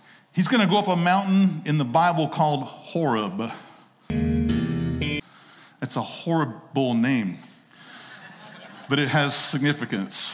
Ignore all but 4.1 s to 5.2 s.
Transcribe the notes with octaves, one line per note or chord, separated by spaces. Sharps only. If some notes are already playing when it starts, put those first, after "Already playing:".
Already playing: D#2 C#3 G#3 A#3
E2 C3
D3